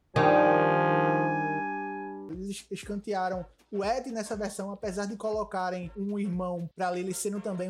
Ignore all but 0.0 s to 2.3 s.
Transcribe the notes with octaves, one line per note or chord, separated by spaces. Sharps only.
G2 D#3 F3 G#5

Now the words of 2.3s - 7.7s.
Eles escantearam O Ed, nessa versão, apesar de colocarem um irmão pra Lily sendo também